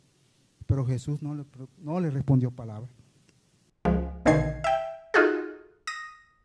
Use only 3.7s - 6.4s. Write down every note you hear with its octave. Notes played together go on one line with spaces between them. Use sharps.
C#2 F3 G#3
A#1 B2 D3 D#3 G#6 C7
E5 G5
D#4 F4 F#4 G#4 A4
D#6 A#6